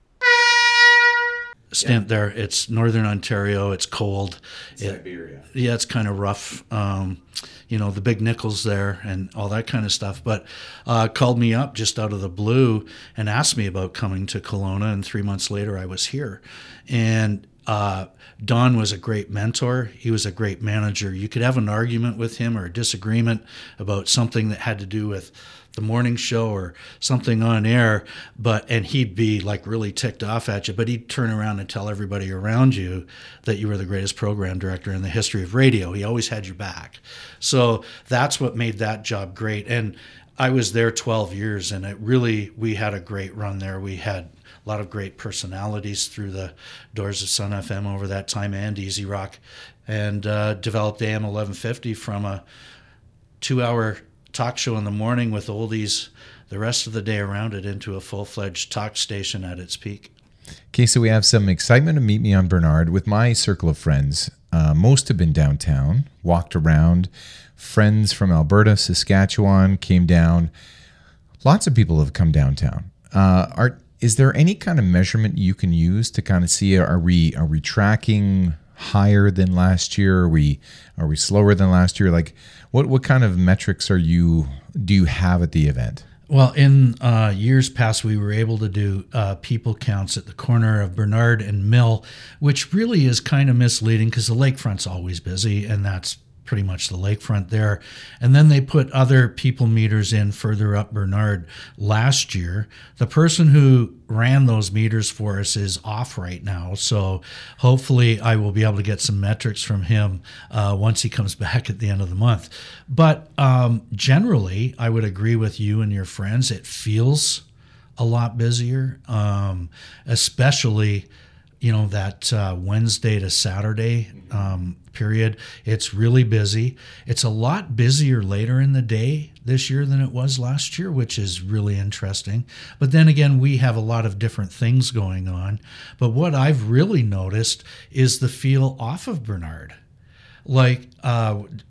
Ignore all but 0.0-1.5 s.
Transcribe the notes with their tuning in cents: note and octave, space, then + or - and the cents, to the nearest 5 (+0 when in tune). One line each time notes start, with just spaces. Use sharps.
A#4 +45